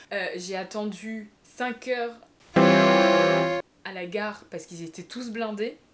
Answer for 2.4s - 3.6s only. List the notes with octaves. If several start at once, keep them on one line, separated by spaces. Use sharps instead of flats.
E3 G3 C4 F4 C#5